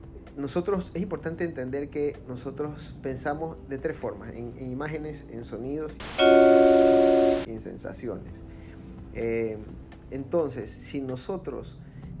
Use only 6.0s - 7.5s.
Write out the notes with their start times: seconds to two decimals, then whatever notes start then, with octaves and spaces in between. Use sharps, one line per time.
6.18 C#4 F4 F#4 C#5 D#5 F#5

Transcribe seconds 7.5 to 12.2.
y en sensaciones. Eh, entonces, si nosotros